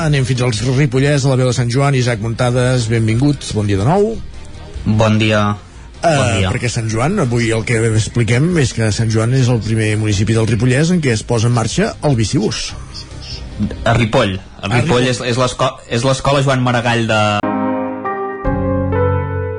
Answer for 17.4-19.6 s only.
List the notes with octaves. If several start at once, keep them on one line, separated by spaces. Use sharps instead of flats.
G#2 C4 D#4
G4 D6 A#6
F#2 C#3 C#4 C5
A4 B4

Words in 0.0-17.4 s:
Anem fins als Ripollès, a la veu de Sant Joan. Isaac Muntades, benvingut. Bon dia de nou. Bon dia. Uh, Bon dia. perquè Sant Joan, avui el que expliquem és que Sant Joan és el primer municipi del Ripollès en què es posa en marxa el bicibús. A Ripoll. A Ripoll Ripoll. és, és l'esco- és l'escola Joan Maragall de,